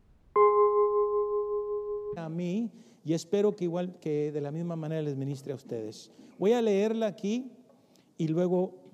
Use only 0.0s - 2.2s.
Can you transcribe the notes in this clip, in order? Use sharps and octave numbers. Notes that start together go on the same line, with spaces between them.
G#4 C6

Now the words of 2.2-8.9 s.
a mí y espero que igual que de la misma manera les ministre a ustedes. Voy a leerla aquí y luego